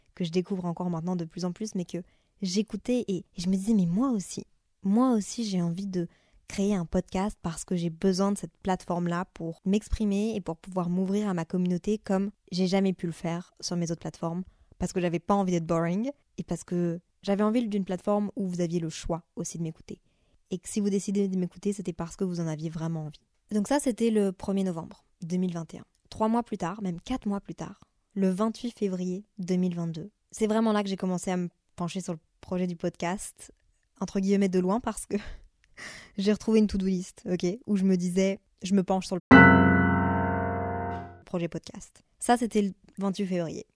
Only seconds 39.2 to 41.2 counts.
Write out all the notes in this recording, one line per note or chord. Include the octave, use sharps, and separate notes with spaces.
C#2 F#2 C3 E6 F#6 B6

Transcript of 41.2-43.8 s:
projet podcast. Ça, c'était le 28 février.